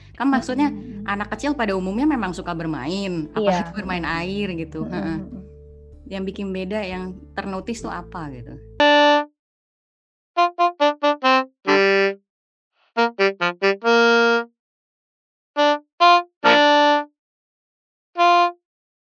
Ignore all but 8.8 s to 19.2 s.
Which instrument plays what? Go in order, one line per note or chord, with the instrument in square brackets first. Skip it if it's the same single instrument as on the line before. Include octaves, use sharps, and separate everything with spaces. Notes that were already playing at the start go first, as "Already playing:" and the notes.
Already playing: [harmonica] D4
F4
F4
D4
D4
C4
D3 G3
A#3
G3
F3
G3
A#3
D4
F4
F3 A#3 D4
F4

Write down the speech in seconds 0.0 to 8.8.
Kan maksudnya hmm. anak kecil pada umumnya memang suka bermain, iya. apalagi yeah. bermain air gitu. Hmm. Yang bikin beda yang ternotis tuh apa gitu?